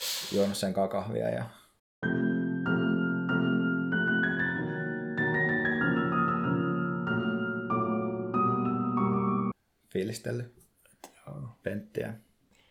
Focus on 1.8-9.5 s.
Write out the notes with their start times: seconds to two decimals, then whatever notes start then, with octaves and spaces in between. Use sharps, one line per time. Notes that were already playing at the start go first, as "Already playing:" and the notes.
2.02 C3 F3 A3 G6
2.65 C3 F3 A3 F6
3.29 C3 F3 A3 F6
3.92 C3 F3 A3 F#6
4.07 F#6
4.23 G#6
4.39 A6
4.55 D#3 F#3 A#3
5.18 D#3 F#3 A#3 A6
5.34 A#6
5.49 A6
5.65 G#6
5.81 C#3 F3 A#3 F6
5.96 E6
6.12 D#6
6.28 E6
6.44 C#3 F3 A#3 F6
7.07 A#2 F#3 A3 F6
7.70 A#2 F#3 A3 D6
8.34 B2 G3 A#3 D#6
8.65 E6
8.96 B2 G3 A#3 C#6
9.13 D6
9.28 D6